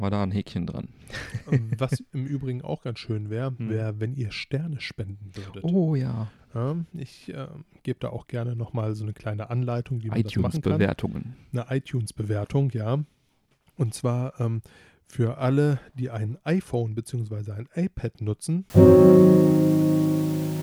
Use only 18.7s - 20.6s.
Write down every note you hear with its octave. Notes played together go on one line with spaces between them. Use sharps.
G#2 D#3 F#3 C4